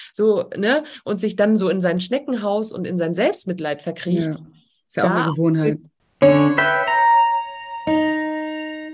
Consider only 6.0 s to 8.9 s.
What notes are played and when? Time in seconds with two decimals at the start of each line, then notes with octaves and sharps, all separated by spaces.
6.22 D3 C#4 C#5
6.58 B4 E5 G5
6.88 A#5
7.87 D#4